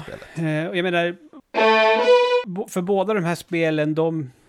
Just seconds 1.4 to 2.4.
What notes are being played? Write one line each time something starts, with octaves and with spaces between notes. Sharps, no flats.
A3
B4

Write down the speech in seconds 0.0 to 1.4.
det här spelet. Eh, och jag menar,